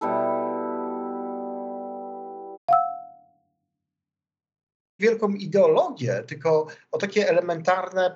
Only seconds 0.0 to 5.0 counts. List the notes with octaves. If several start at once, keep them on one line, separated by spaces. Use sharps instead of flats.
B2 G3 E4 A4
F5 F#5 E6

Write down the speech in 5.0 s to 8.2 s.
wielką ideologię, tylko o takie elementarne